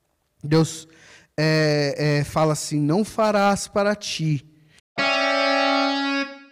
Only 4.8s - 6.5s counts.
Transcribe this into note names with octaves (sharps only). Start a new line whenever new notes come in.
C#4 D5 E5 G5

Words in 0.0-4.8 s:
Deus é, é, fala assim: Não farás para ti